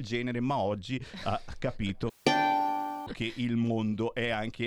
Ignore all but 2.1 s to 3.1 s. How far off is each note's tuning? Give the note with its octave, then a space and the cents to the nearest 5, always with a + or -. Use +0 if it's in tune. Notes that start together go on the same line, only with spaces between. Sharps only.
D4 -5 G5 -10